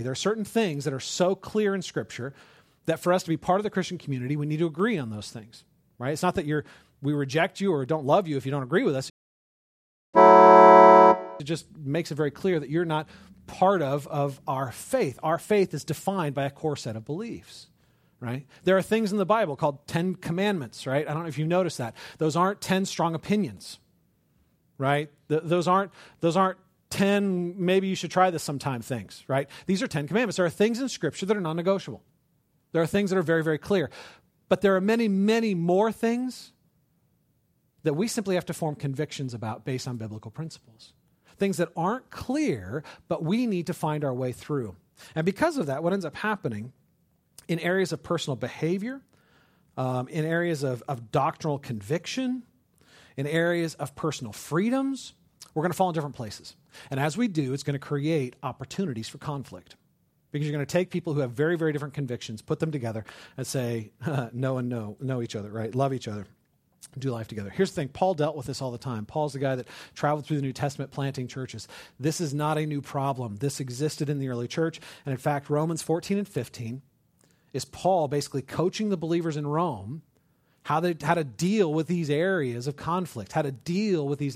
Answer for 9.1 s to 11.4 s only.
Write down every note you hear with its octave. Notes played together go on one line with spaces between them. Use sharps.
F#3 A3 E4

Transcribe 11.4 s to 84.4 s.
It just makes it very clear that you're not part of, of our faith. Our faith is defined by a core set of beliefs, right? There are things in the Bible called Ten Commandments, right? I don't know if you've noticed that. Those aren't ten strong opinions. right? Th- those aren't those aren't 10 maybe you should try this sometime things, right? These are 10 commandments. There are things in scripture that are non-negotiable. There are things that are very very clear. But there are many many more things that we simply have to form convictions about based on biblical principles. Things that aren't clear, but we need to find our way through. And because of that, what ends up happening in areas of personal behavior, um, in areas of, of doctrinal conviction, in areas of personal freedoms, we're going to fall in different places. And as we do, it's going to create opportunities for conflict. Because you're going to take people who have very, very different convictions, put them together, and say, know and know, know each other, right? Love each other do life together. Here's the thing Paul dealt with this all the time. Paul's the guy that traveled through the New Testament planting churches. This is not a new problem. This existed in the early church. And in fact, Romans 14 and 15 is Paul basically coaching the believers in Rome how, they, how to deal with these areas of conflict, how to deal with these